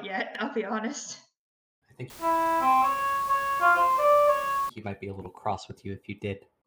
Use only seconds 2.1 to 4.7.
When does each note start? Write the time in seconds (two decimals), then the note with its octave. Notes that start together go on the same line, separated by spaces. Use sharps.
2.22 E4
2.61 C4
2.83 C#5
3.28 C#5
3.61 F4
3.76 C5
3.98 D5
4.28 C#5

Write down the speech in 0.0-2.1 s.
yet, I'll be honest. I think